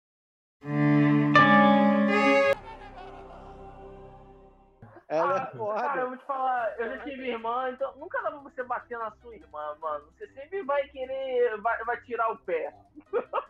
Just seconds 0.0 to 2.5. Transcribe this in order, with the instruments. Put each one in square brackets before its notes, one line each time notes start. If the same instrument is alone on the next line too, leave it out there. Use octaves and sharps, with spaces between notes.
[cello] D3 A3
[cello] G#3 [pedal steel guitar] C#4 D5
[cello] G#4 C#5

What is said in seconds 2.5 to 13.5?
Ela Ah, é foda. Cara, eu vou te falar, eu já tive irmã, então nunca dá pra você bater na sua irmã, mano. Você sempre vai querer, vai, vai tirar o pé.